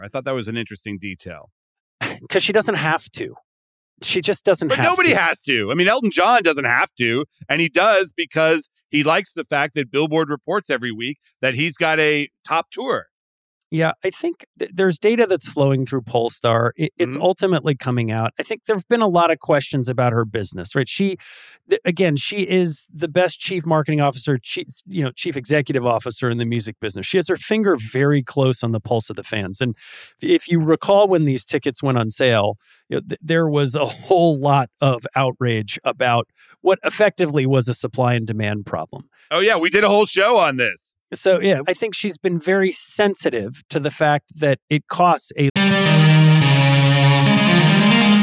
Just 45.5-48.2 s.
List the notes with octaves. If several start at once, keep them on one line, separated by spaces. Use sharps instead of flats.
G3
G3
D#3
C#3
G#3
G#3
F3
D#3
G3
G#3
A#3
G#3